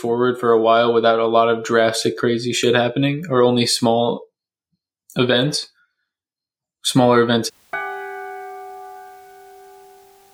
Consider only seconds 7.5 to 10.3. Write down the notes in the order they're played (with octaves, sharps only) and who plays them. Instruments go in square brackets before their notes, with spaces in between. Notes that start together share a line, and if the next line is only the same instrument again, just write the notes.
[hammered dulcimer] G4 F#5 G#5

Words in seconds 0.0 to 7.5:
forward for a while without a lot of drastic, crazy shit happening, or only small events, smaller events